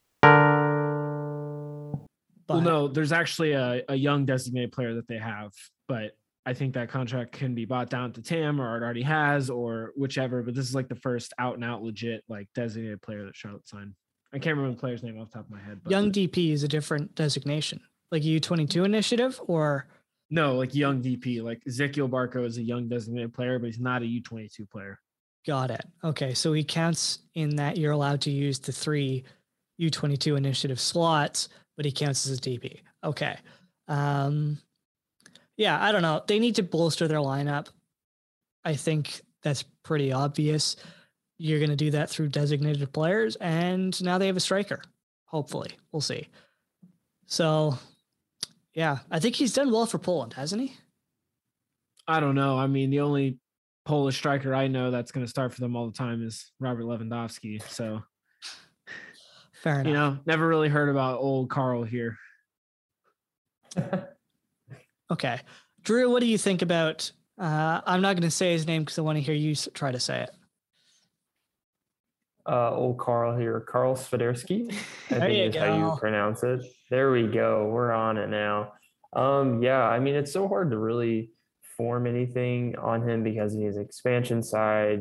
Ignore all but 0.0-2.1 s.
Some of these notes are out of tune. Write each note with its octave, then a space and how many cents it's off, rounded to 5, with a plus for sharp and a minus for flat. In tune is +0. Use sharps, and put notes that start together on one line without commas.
D3 +0 A#4 +0